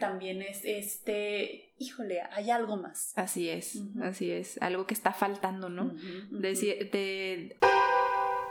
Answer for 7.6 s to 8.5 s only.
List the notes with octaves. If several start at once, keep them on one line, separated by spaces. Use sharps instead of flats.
G4 B4 C5 G5 A#5 G6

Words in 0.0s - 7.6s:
también es este, híjole, hay algo más. Así es, así es, algo que está faltando, ¿no? de,